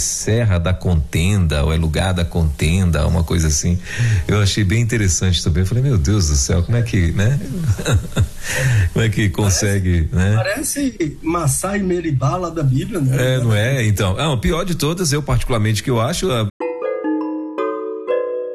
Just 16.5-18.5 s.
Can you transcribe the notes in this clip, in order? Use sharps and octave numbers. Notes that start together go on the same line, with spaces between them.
E4 F4 B4 F#5 A5
A4 C5 D5 F#5
D#4
B5
F#4 A4 C#5 B5 D#6
F#4 B4 C5 D5 D#5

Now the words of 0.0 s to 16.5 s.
Serra da Contenda ou é lugar da Contenda, uma coisa assim. Eu achei bem interessante também. Eu falei, meu Deus do céu, como é que, né? como é que consegue, parece, né? Parece Massai Meribala da Bíblia, né? É, não é? Então, é, o pior de todas, eu particularmente que eu acho,